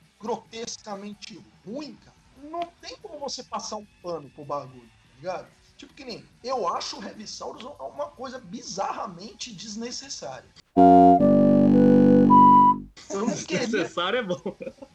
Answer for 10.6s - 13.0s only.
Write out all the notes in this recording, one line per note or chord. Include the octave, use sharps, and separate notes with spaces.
F#2 F5
G1 D5
B4
B5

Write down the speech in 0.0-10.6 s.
grotescamente ruim, cara. Não tem como você passar um pano pro bagulho, tá ligado? Tipo que nem, eu acho o Revisaurus uma coisa bizarramente desnecessária.